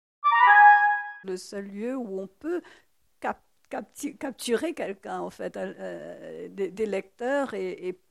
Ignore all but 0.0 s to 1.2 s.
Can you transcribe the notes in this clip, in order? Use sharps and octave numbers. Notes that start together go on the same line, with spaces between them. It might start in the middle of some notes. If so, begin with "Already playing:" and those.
D6
A#5
B5
G#5